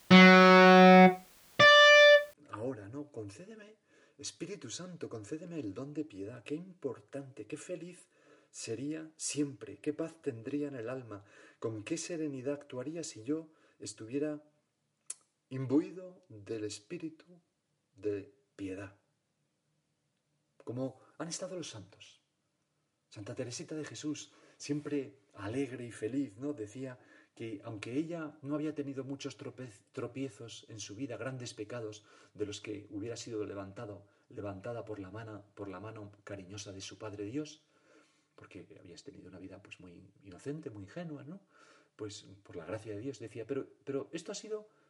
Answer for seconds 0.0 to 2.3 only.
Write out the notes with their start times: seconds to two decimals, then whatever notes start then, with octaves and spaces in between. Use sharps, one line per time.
0.11 F#3
1.60 D5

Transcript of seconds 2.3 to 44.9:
ahora, ¿no? Concédeme, Espíritu Santo, concédeme el don de piedad. Qué importante, qué feliz sería siempre, qué paz tendría en el alma, con qué serenidad actuaría si yo estuviera imbuido del espíritu de piedad, como han estado los santos. Santa Teresita de Jesús, siempre alegre y feliz, ¿no? Decía que aunque ella no había tenido muchos tropiezos en su vida, grandes pecados de los que hubiera sido levantado, levantada por la mano, por la mano cariñosa de su Padre Dios, porque habías tenido una vida pues muy inocente, muy ingenua, ¿no? Pues por la gracia de Dios decía, pero, pero esto ha sido,